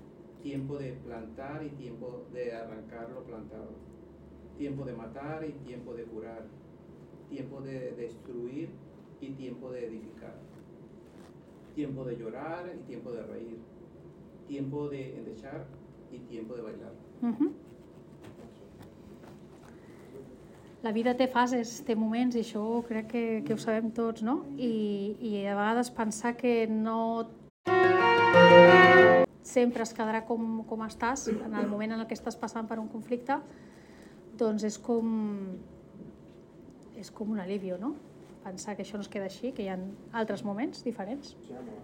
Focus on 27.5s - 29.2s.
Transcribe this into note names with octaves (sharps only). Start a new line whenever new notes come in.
F4 F#4
C#5
A#3 A#4
F4
F3 A#4
F3
C4 F#4
C4
A3